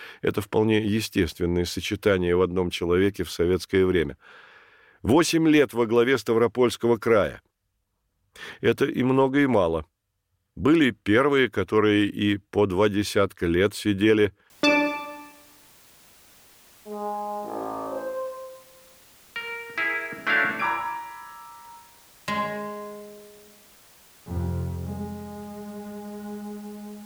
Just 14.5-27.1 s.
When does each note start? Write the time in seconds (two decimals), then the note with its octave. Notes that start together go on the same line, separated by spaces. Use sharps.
14.63 D4 A5 D6
16.87 G#3
17.44 A1
17.91 C5
19.36 A#4
19.78 E4 G#4 A#4
20.27 A3 D4 E4 F#4 C#5 F5
20.59 A#5 B5 D6 E6 G#6 D7
22.28 G#3
24.27 F2 C3
24.84 G#3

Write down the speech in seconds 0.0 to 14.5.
Это вполне естественное сочетание в одном человеке в советское время. Восемь лет во главе Ставропольского края. Это и много, и мало– были первые, которые и по два десятка лет сидели